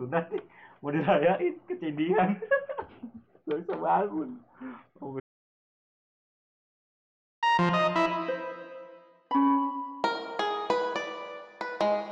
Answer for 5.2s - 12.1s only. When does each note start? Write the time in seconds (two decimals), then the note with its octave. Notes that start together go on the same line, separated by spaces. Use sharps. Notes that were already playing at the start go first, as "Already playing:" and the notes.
7.43 A#5
7.59 F3
7.73 D#5
7.96 E4
8.28 C5
9.31 C#4 B5
10.04 A#4
10.39 G#4
10.70 B4
10.96 D5
11.61 B4
11.81 G#3